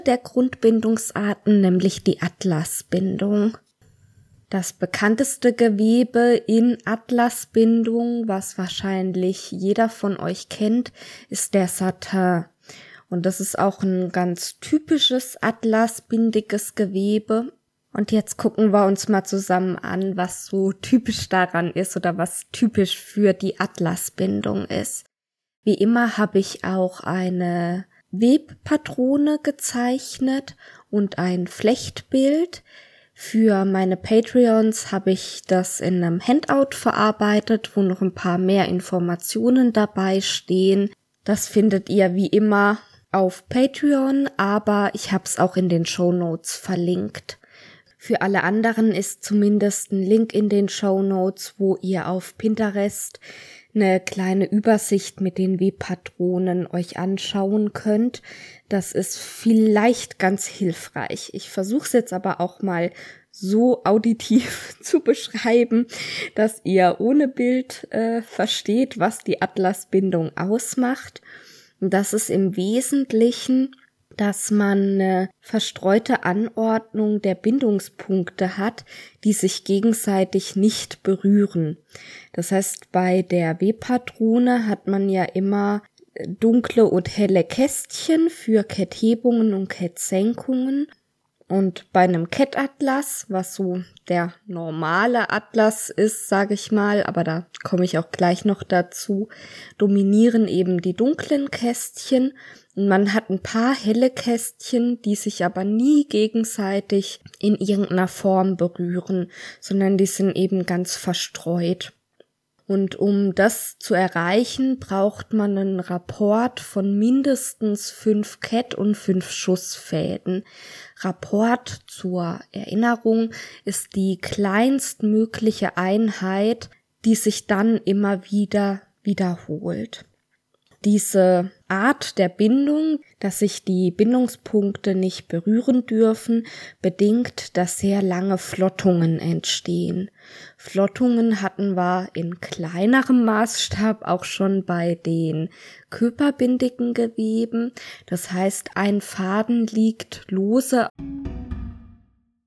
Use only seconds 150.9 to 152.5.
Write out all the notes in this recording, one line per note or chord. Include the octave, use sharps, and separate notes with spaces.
C#4
B3
A#3